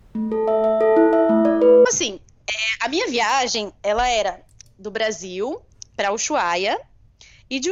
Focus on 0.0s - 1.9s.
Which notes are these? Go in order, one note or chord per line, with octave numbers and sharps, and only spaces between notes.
A3
A4
E5
E5
A4
E4
E5
A3
D5
B4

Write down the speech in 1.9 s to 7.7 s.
assim, é, a minha viagem, ela era do Brasil pra Ushuaia e de